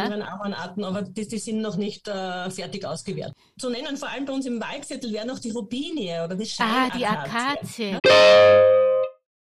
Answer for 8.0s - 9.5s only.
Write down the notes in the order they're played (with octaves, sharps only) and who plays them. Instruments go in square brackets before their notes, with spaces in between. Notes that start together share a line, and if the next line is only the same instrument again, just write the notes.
[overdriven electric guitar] C5 D#5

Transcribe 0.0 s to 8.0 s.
anderen Ahornarten, aber die, die sind noch nicht äh, fertig ausgewertet. Zu nennen vor allem bei uns im Waldviertel wäre noch die Rubinie oder die Scheinakazie. Ah, die Akazie, ja?